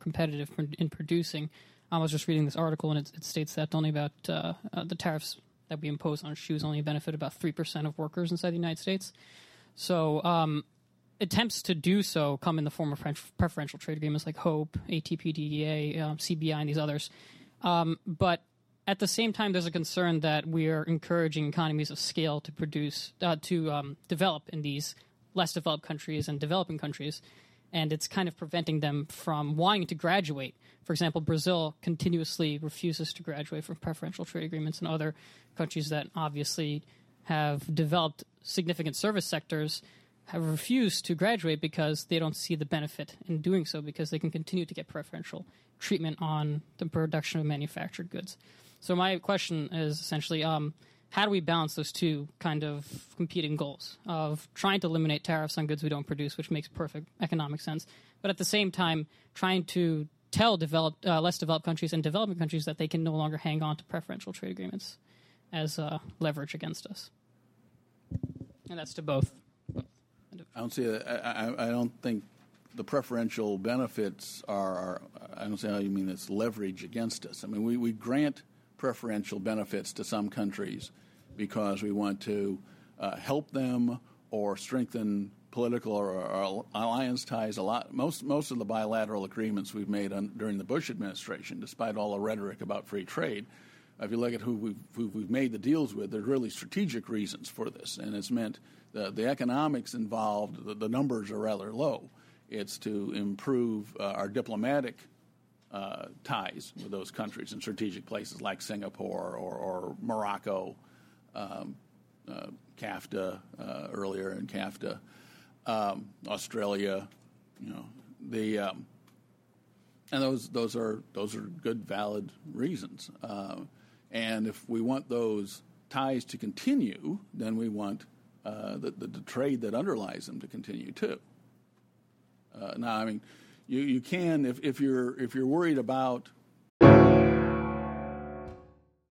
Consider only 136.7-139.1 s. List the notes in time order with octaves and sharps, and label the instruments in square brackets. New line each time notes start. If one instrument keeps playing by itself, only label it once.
[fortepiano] D2 A2 C#3 E3